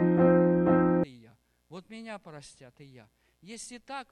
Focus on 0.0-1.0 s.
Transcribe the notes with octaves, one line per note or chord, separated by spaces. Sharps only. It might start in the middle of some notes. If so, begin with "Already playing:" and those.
Already playing: F3 C4 D#4
F3 C4 D#4
F3 C4 D#4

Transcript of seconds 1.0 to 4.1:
и я, вот меня простят и я. Если так